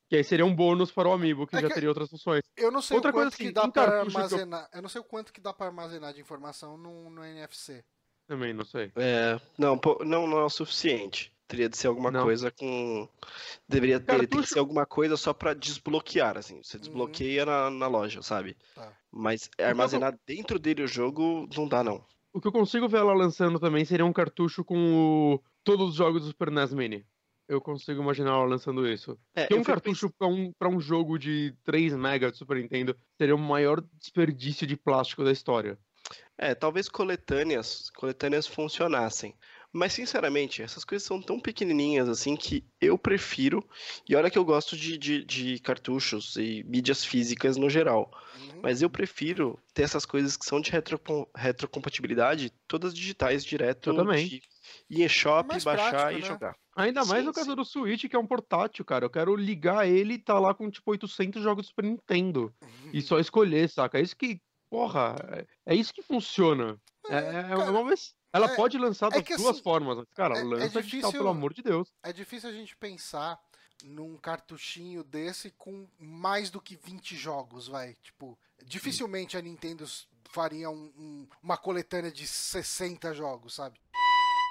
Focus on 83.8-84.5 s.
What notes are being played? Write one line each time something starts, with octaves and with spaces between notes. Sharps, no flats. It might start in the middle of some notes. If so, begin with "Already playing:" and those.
B5